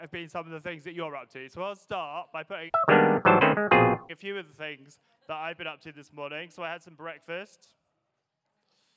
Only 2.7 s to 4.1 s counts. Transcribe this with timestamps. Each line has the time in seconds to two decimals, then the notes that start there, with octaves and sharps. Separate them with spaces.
2.74 E5
2.88 D#3 G3 G#3 A#3 B3 D4
3.25 G#2 E3 F#3 G3 C5 A5
3.41 D#3 A3 C4 C#4 B4 C5
3.57 G#3
3.71 A#1 B2 C4 F4 G#4